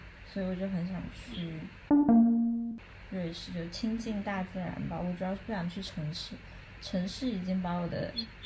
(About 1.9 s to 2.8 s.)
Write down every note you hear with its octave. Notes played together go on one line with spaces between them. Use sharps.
D4
A#3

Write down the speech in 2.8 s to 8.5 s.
瑞士，就亲近大自然吧。我主要是不想去城市，城市已经把我的